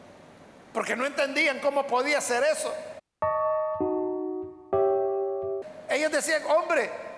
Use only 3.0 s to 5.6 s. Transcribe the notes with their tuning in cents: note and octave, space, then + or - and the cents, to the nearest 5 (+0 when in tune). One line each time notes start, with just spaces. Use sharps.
D#5 +0 A5 +10 C#6 +25
D#4 +0 F#4 +0
G4 +0 C#5 +0 E5 -5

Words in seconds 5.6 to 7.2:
Ellos decían, hombre,